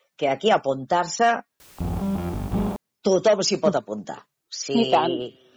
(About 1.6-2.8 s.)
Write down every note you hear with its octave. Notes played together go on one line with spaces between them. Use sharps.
G#1 F2
G3
F2
G1
G#1 F#3 G#3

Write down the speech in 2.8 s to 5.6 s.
tothom s'hi pot apuntar. Sí. I tant.